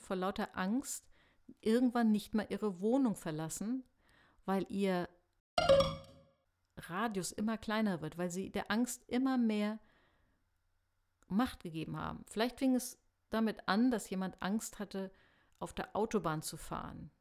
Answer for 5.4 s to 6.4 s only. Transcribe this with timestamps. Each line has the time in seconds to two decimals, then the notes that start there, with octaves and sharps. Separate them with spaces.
5.58 F5
5.69 C#5
5.80 C#6